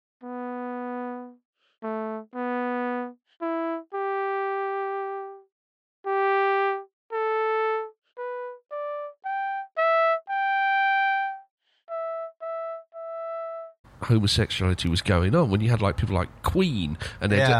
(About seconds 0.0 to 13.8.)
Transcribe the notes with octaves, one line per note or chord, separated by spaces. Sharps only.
B3
A3
B3
E4
G4
G4
A4
B4
D5
G5
E5
G5
E5
E5
E5